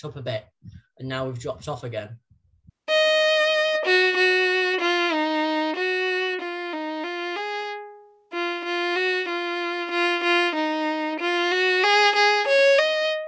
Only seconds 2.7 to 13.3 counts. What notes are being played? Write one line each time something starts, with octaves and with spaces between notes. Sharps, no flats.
D#5
F#4
F#4
F4
D#4
F#4
F4
D#4
F4
G#4
F4
F4
F#4
F4
F4
F4
D#4
F4
F#4
G#4
G#4
C#5
D#5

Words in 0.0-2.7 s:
up a bit, and now we've dropped off again.